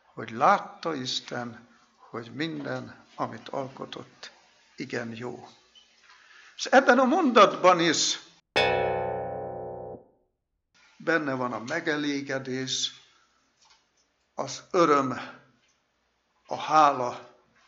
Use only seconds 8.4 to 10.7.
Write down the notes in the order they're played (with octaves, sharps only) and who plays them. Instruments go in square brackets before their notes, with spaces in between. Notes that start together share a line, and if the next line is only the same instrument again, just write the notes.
[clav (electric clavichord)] B1 F2 F#4 G#5 A5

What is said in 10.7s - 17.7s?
benne van a megelégedés, az öröm, a hála